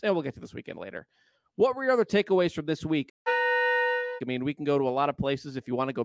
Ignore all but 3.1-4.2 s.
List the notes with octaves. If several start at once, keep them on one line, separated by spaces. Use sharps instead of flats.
B4 A#5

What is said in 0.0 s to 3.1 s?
And we'll get to this weekend later. What were your other takeaways from this week?